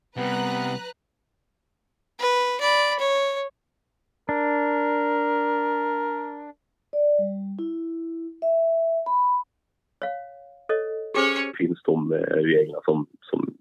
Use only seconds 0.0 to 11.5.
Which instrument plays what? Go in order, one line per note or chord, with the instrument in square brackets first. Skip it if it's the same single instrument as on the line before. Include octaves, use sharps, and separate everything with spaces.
[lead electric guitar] C3 G3 [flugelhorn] B3 [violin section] B4 A#5 F#6
[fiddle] B4
D5 B5
C#5
[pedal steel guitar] D4 [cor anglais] A#4
[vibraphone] D5
G3
E4
E5
B5
[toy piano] C#5 F5
A4 C#5 D#5
[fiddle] C#4 C#5 [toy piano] G4 G#4 C5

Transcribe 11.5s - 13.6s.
finns de eh, reglerna som, som